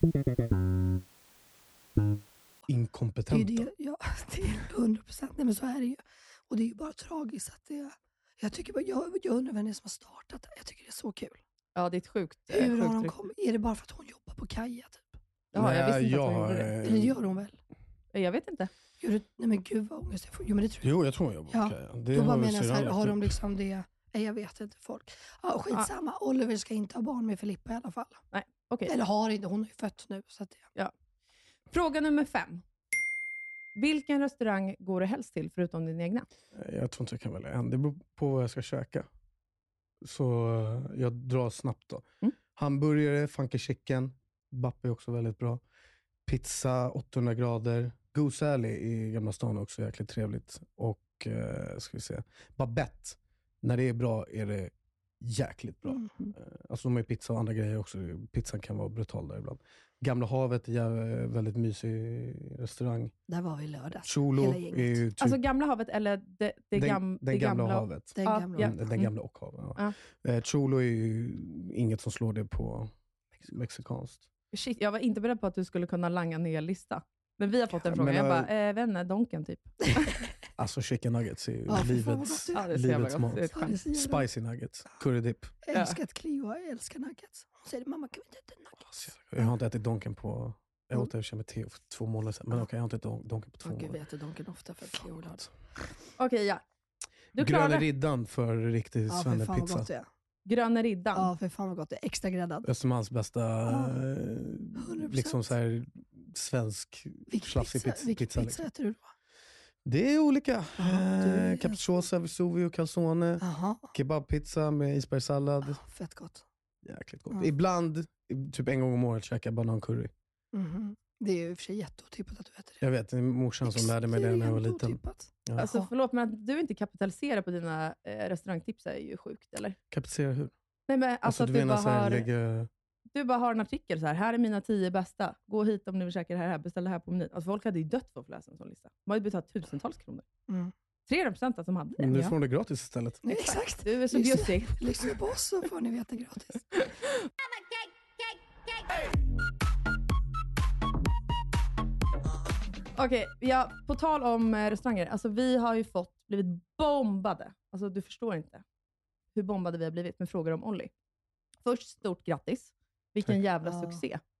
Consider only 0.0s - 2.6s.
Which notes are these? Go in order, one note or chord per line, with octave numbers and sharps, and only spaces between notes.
E3
C#3
B2
A#2
F#2
G#2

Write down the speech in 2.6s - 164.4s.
Det är ju inkompetenta. det, ja, det är 100 procent. Nej men så är det ju. Och det är ju bara tragiskt att det jag, tycker bara, jag, jag undrar vem det är som har startat det. Jag tycker det är så kul. Ja, det är ett sjukt, eh, Hur har sjukt de rykte. kommit? Är det bara för att hon jobbar på Kaja? Typ? Ja, jag visste inte jag att hon har, gjorde det. eh, Eller det gör hon väl? Jag vet inte. Gör det, nej men gud vad ångest jag får. Jo men det tror jag. Jo, jag tror hon jobbar på Ja, Kaja. Det Då bara har menar jag så här, har de liksom det? Nej jag vet inte folk. Ja, skitsamma, Oliver ska inte ha barn med Filippa i alla fall. Nej, okej. Eller har inte, hon har ju fött nu. Så att det, Fråga nummer fem. Vilken restaurang går du helst till, förutom din egna? Jag tror inte jag kan välja en. Det beror på vad jag ska käka. Så eh, jag drar snabbt då. Mm. Hamburgare, funky chicken. Bappe är också väldigt bra. Pizza, 800 grader. Goose Alley i Gamla stan är också jäkligt trevligt. Och, eh, ska vi se, Babette. När det är bra är det jäkligt bra. Mm. Eh, Alltså de har ju pizza och andra grejer också. Pizzan kan vara brutal där ibland. Gamla havet är väldigt mysig restaurang. Där var vi i lördags. Cholo hela gänget. typ Alltså Gamla havet eller det, det, den, gam, den det gamla, gamla havet. Den gamla. ja. Mm, Den gamla och havet. Ja. Ja. Eh, Cholo är ju inget som slår det på mexikanskt. Shit, jag var inte beredd på att du skulle kunna langa ner lista. Men vi har fått en Ja, fråga. men, Jag äh, bara, eh, vänner, Donken typ. Alltså chicken nuggets är ju Ja, livets, är. Ja, är livets mat. Är Ja, är Spicy nuggets, curry dip. Jag älskar att Cleo, jag älskar nuggets. Hon säger mamma kan vi inte äta nuggets? Jag har inte ätit Donken på... Jag åt sig med Theo för två månader sedan. Men okej, jag har inte ätit Don- Donken på två Åh gud, vi månader. äter Donken ofta för att Cleo vill ha det. Okej, ja. Du Gröna klarar Riddan för riktig Ja, svennepizza. är. Gröna Riddan. Ja, för fan vad gott det är. Extra gräddad. Östermalms bästa Ja, eh, 100%. liksom så här, svensk Vilken slafsig pizza, pizza. vilken pizza, pizza liksom. äter du då? Det är olika. Ja, du är- Eh, Capricciosa, Vesuvio, calzone, kebabpizza med isbergssallad. Ah, fett gott. Jäkligt gott. Ja. Ibland, typ en gång om året, käkar jag banancurry. Mhm. Det är ju i och för sig jätteotippat att du äter det. Jag vet, det är morsan som lärde mig det när jag var liten. Ja. Alltså förlåt, men att du inte kapitaliserar på dina eh, restaurangtips är ju sjukt, eller? Kapitalisera hur? Nej, men alltså, Alltså, att du du, menar bara så här, har, lägga... du bara har en artikel så här, här är mina tio bästa. Gå hit om ni vill käka det här, beställ det här på menyn. Alltså folk hade ju dött för att få läsa en sån lista. De hade betalat tusentals kronor. Mm. 300 procent att de hade det. Nu får hon det gratis istället. Nej, exakt. Du är så bjussig. Lyssna på oss så får ni veta gratis. Okej, ja, på tal om eh, restauranger. Alltså vi har ju fått, blivit bombade. Alltså du förstår inte hur bombade vi har blivit med frågor om Olli. Först, stort grattis. Vilken Tack. jävla Ja. succé.